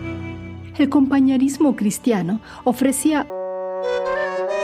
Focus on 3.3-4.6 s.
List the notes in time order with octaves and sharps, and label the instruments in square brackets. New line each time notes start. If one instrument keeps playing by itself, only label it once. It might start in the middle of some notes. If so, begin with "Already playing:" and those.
Already playing: [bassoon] F#3
[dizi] B4
C5
D5
C#5
[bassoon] F#3
[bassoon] G3 [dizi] D#5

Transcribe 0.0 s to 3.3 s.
El compañerismo cristiano ofrecía